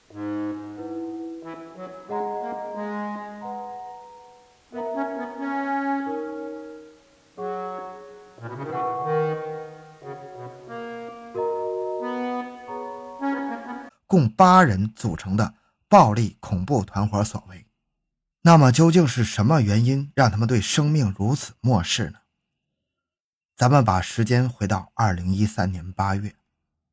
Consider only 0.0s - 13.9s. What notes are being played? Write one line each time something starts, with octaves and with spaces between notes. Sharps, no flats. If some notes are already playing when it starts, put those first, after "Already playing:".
G#2
E4 B4 F#5
E3
F#3
G#3 G#4 D#5 F#5 A#5
A#3
G#3
B4 F#5 A#5
B3 A#4 E5 A#5
C#4
B3
C#4
D#4 A#4 C#5
F#3 G#4 C#5 F#5 C#6
A#2
B2
C#3
D#3
E3 B4 F#5 C#6
D#3
C#3 F#4 C#5 F#5
B2
A#3
F#4 A#4 D#5 A#5
B3
G#4 C#5 F#5 A#5 C#6
C#4
B3
A#3
B3